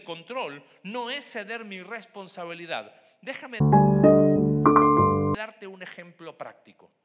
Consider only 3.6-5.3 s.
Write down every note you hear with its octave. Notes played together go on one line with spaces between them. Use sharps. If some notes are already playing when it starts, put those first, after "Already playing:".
Already playing: D2
G3 G#5
D3 D#5
D2
D3 D6
D6
C6
G2 C6